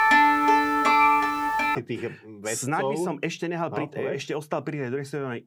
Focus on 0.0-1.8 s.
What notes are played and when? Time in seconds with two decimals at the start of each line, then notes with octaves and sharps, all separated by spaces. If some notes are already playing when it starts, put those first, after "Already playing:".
Already playing: A4 D6
0.11 D4
0.48 A4
0.85 D4 D6
1.22 A4
1.59 D4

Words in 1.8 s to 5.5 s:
si tých vedcov. Snáď by som ešte nehal, no, pri, ešte ostal pri tej druhej svetovej vojne.